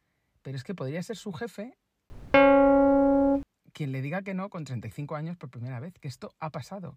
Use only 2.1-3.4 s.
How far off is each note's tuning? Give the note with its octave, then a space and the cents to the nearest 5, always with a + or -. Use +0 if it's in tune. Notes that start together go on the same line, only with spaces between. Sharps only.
C#4 +0 C5 +0